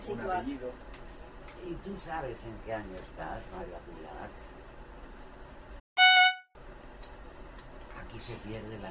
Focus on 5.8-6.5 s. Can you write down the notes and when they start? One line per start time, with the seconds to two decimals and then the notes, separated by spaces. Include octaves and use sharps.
5.99 F#5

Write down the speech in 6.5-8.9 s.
Aquí se pierde la